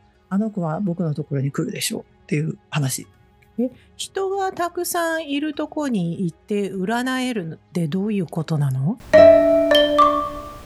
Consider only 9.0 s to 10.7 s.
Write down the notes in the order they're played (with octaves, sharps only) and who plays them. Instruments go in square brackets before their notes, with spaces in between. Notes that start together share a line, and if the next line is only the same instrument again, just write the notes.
[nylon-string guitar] D4 E5 [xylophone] D#5
[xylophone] D5 G7
C#6 D6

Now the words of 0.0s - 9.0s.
あの子は僕のところに来るでしょうっていう話。人がたくさんいるとこに行って占えるってどういうことなの？